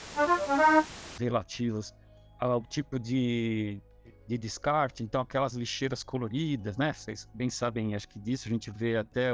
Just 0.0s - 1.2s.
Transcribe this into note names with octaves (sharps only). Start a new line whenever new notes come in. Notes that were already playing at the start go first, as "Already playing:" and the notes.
D4
F4
G3
C#4
D#4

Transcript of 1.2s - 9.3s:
relativos ao tipo de, de descarte, então aquelas lixeiras coloridas, né? Vocês bem sabem, acho que disso a gente vê até